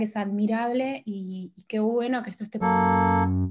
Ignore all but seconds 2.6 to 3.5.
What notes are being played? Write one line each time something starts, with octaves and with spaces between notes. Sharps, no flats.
F#2 A#3 A4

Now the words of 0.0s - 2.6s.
es admirable y, qué bueno que esto esté